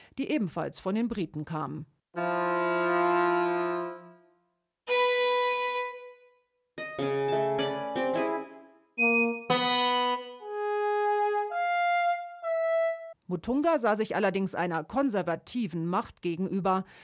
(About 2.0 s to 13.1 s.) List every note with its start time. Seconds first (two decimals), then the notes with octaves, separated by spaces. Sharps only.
2.16 F3 E4
4.87 B4 B5
6.78 D#5
6.99 C#3 C#4
7.28 A3 A5
7.59 C#4 B4 D5 B5
7.96 C4 G4
8.14 C#4 E4 G#4
8.98 A#3 D#7
9.50 B3
10.43 G#4
11.52 F5
12.44 E5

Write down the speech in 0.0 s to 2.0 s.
die ebenfalls von den Briten kamen.